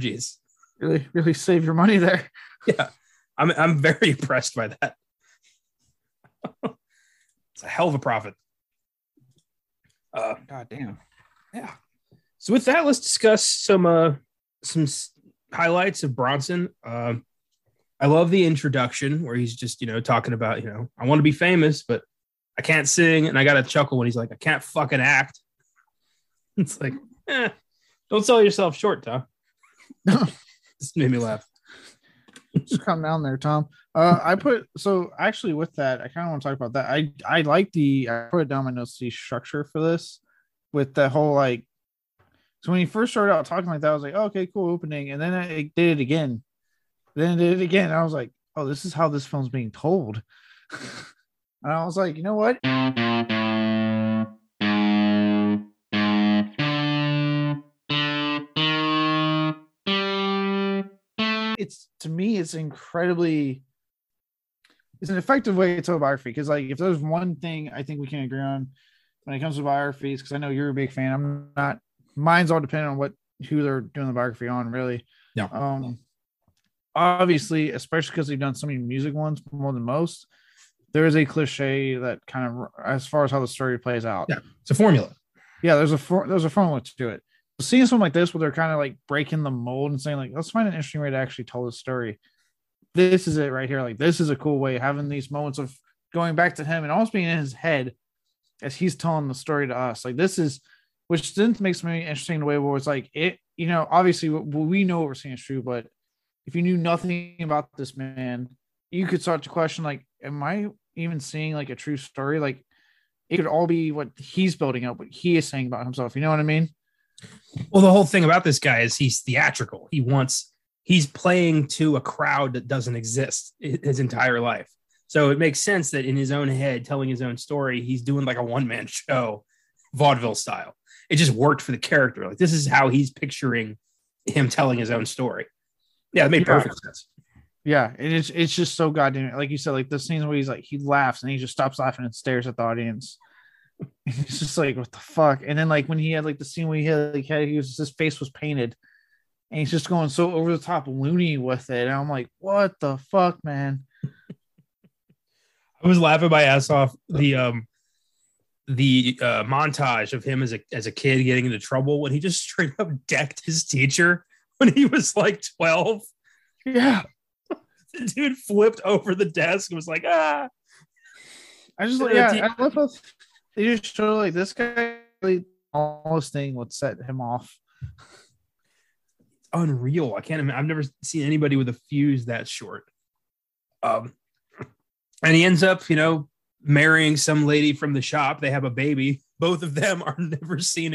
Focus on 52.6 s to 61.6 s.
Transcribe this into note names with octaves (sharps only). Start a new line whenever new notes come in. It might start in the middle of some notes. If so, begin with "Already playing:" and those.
C3
A#2
A2
G#2
G#2
D3
D3
D#3
G3
A3